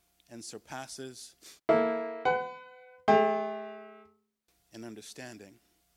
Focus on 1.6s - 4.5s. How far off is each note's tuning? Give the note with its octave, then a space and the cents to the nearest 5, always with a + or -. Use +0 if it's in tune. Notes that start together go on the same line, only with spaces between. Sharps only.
A#3 +0 E4 -10 A4 -10
B4 +40 F#5 +20
A3 -30 G4 +40